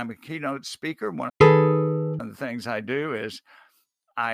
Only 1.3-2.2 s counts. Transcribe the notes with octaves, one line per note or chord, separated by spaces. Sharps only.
D#3 G#4 A4 B4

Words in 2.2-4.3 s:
of the things I do is I